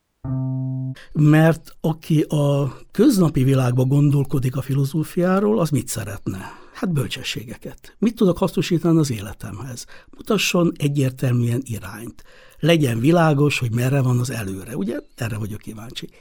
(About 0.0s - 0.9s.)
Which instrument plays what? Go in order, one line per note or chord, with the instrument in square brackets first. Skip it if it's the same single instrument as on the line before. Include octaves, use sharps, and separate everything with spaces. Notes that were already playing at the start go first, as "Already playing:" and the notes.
[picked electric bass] C3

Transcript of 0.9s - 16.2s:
Mert aki a köznapi világba gondolkodik a filozófiáról, az mit szeretne? Hát bölcsességeket. Mit tudok hasznosítani az életemhez? Mutasson egyértelműen irányt. Legyen világos, hogy merre van az előre. Ugye erre vagyok kíváncsi.